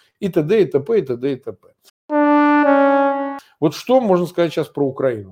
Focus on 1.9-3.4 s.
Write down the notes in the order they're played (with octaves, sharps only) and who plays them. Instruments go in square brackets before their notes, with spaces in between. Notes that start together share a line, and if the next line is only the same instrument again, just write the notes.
[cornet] D4
C#4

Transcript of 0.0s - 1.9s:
и т.д. и т.п., и т.д. и т.п.